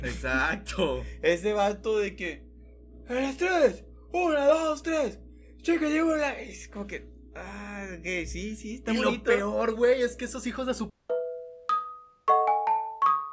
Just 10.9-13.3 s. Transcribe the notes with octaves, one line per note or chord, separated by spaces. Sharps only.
B4 E5
D#6
A4 D#5 F#5 C#6
G#5
A5
C#6
D#6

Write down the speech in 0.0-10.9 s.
Exacto. Ese vato de que. A las tres. Una, dos, tres. Checa, llevo la. Es como que. Ah, ok, sí, sí, está y lo peor, güey, es que esos hijos de su